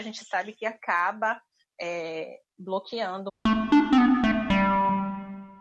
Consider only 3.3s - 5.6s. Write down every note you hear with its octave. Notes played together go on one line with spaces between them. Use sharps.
A3
D4
C4
B3
A3
G3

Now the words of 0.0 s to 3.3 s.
gente sabe que acaba é, bloqueando